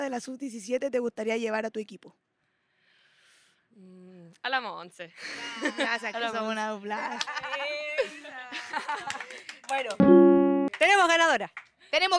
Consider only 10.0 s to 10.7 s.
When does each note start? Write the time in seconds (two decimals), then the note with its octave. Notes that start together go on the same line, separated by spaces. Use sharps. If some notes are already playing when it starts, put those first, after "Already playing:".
Already playing: G3 C#4
10.08 F4